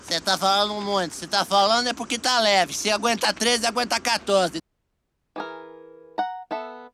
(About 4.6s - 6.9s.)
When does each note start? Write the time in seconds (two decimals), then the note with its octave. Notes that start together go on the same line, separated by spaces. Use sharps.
5.36 E3 G#4 A#4
6.18 F#5 A#5
6.51 B3 A4 E5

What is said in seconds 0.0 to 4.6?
Você tá falando muito. Você tá falando é porque tá leve. Se aguenta 13, aguenta 14.